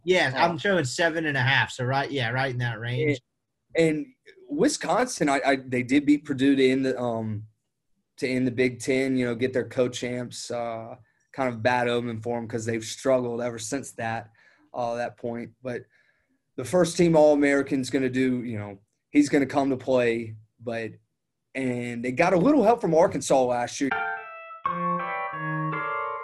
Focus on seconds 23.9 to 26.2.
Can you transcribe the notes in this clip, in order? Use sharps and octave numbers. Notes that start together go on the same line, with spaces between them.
A4 F5 G5
E5
F3 C5 C#6
B4 C#5 D5 E5 G5
D#3 C#5
A4 A#4 C#5 D5 C6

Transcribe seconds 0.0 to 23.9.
Yeah, I'm showing seven and a half. So right, yeah, right in that range. And, and Wisconsin, I, I, they did beat Purdue to end the um to end the Big Ten. You know, get their co-champs. Uh, kind of bad omen for them because they've struggled ever since that uh, that point. But the first team All American's going to do. You know, he's going to come to play, but and they got a little help from Arkansas last year.